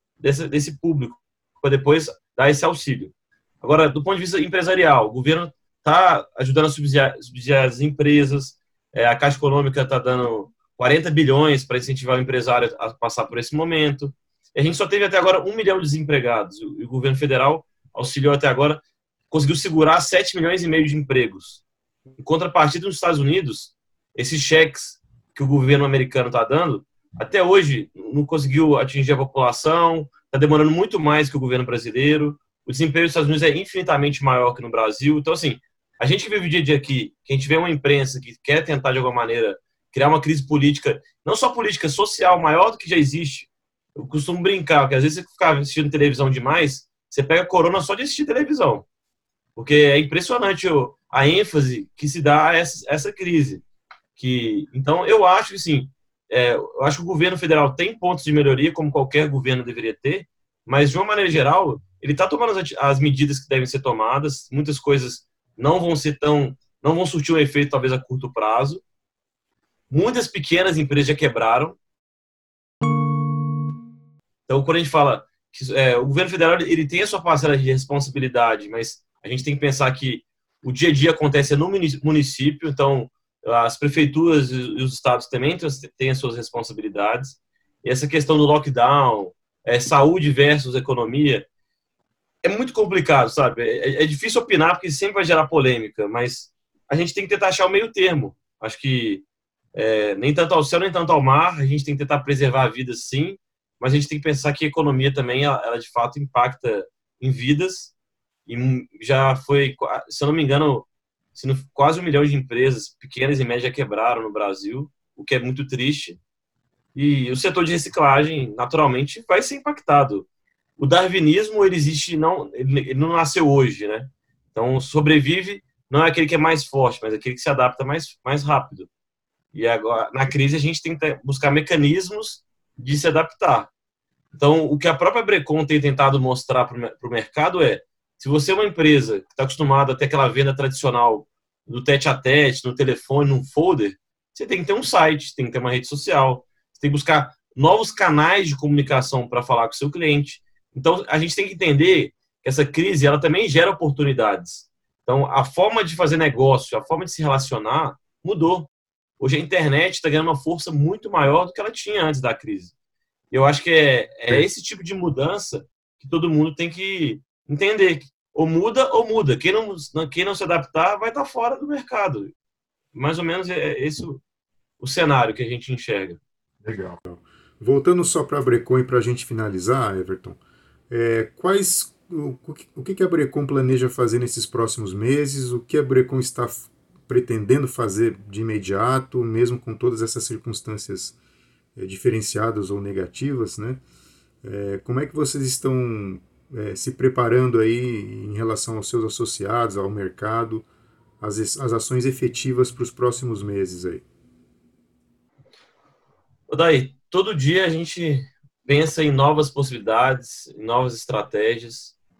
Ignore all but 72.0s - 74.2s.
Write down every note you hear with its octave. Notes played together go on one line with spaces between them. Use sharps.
D3 A#3 C#6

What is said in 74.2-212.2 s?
Então, quando a gente fala que é, o governo federal ele tem a sua parcela de responsabilidade, mas a gente tem que pensar que o dia a dia acontece no município, então as prefeituras e os estados também têm as suas responsabilidades. Essa questão do lockdown, é, saúde versus economia, é muito complicado, sabe? É, é, difícil opinar porque sempre vai gerar polêmica, mas a gente tem que tentar achar o meio termo. Acho que é, nem tanto ao céu, nem tanto ao mar, a gente tem que tentar preservar a vida sim, mas a gente tem que pensar que a economia também, ela, ela de fato impacta em vidas, e já foi, se eu não me engano, quase um milhão de empresas pequenas e médias quebraram no Brasil, o que é muito triste. E o setor de reciclagem, naturalmente, vai ser impactado. O darwinismo, ele existe, não, ele não nasceu hoje, né? Então, sobrevive não é aquele que é mais forte, mas aquele que se adapta mais, mais rápido. E agora, na crise, a gente tem que buscar mecanismos de se adaptar. Então, o que a própria Brecon tem tentado mostrar para o mercado é: se você é uma empresa que está acostumada a ter aquela venda tradicional do tete a tete, no telefone, num folder, você tem que ter um site, tem que ter uma rede social, você tem que buscar novos canais de comunicação para falar com o seu cliente. Então, a gente tem que entender que essa crise ela também gera oportunidades. Então, a forma de fazer negócio, a forma de se relacionar mudou. Hoje a internet está ganhando uma força muito maior do que ela tinha antes da crise. Eu acho que é, é esse tipo de mudança que todo mundo tem que entender. Ou muda ou muda. Quem não, quem não se adaptar vai estar tá fora do mercado. Mais ou menos é esse o, o cenário que a gente enxerga. Legal. Voltando só para a Brecon e para a gente finalizar, Everton, é, quais o, que a Brecon planeja fazer nesses próximos meses, o que a Brecon está pretendendo fazer de imediato, mesmo com todas essas circunstâncias é, diferenciadas ou negativas, né? É, como é que vocês estão é, se preparando aí em relação aos seus associados, ao mercado, as, as ações efetivas para os próximos meses aí? Daí, todo dia a gente pensa em novas possibilidades, em novas estratégias.